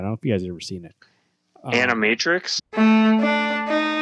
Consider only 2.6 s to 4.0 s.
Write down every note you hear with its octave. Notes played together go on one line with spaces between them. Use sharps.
A3
D4
D#4